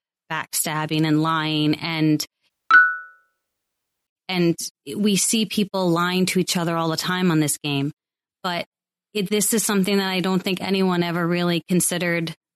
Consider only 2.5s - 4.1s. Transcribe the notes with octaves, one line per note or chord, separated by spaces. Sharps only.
E6 F#6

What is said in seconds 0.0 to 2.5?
backstabbing and lying and